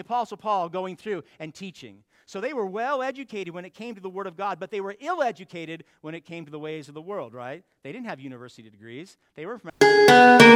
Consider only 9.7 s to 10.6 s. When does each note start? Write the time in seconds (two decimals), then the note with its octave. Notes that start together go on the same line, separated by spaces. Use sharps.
9.81 G#4
10.08 B3
10.40 A#3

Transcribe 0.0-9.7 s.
the Apostle Paul going through and teaching. So they were well educated when it came to the Word of God, but they were ill educated when it came to the ways of the world, right? They didn't have university degrees. They were from